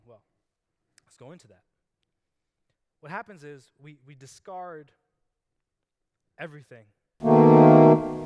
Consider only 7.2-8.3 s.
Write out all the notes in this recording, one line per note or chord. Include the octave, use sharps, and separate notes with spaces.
B2 D#3 A3 A#3